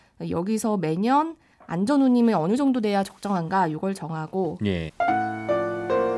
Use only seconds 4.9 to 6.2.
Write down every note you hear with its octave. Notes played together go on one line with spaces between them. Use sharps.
F5
A2 F#5
F3 D5
A#3 C5